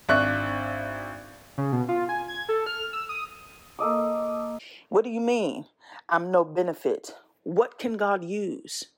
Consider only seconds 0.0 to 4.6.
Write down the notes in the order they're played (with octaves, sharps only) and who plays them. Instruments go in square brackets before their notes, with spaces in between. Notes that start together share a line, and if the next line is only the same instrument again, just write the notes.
[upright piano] G#1 D4 E5 C#6 F#6
[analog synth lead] C#3
B2
F4
G#5
G#6
A4
F6
E6
D#6
[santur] A#3 A4 D#5 D6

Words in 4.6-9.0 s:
What do you mean? I'm no benefit. What can God use?